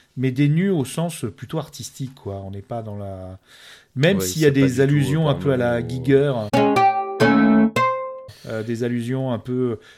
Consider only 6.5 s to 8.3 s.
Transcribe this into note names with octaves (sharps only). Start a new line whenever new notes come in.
G#3 C#4
G4
D#2 A3 C#4
C5